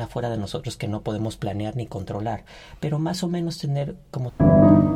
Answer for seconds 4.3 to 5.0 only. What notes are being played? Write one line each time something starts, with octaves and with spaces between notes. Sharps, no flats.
G1 G2 E3 G3 E4
D#4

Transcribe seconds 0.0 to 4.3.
afuera de nosotros que no podemos planear ni controlar. Pero más o menos tener, como